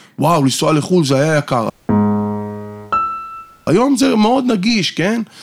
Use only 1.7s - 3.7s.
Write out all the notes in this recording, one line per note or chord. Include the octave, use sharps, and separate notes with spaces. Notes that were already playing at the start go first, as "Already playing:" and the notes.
G#2
E6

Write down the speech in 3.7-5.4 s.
היום זה מאוד נגיש, כן?